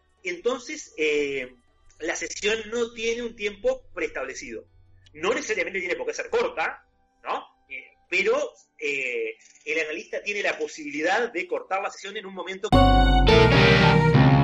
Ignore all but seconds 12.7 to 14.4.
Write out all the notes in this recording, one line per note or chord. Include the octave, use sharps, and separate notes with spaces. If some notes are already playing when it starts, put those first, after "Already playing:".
G1 C#2 C4 C#5 F#5
B1 E3 A3 E4 A4 A#4
D2 C#3 G3 C#4 D#5
D#3 A5
C#2 B2 C4